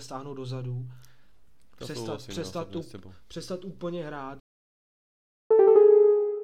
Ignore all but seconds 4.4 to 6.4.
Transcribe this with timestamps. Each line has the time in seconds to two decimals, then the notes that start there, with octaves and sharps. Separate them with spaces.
5.50 A4
5.59 G4
5.67 A4
5.76 G#4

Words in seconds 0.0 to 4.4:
stáhnout dozadu přestat, přestat, tu, přestat úplně hrát,